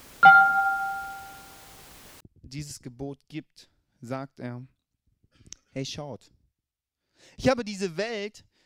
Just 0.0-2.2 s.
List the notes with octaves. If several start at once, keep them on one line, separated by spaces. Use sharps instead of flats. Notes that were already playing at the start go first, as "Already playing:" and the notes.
G5 F6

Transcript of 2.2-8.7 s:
dieses Gebot gibt, sagt er, hey schaut, ich habe diese Welt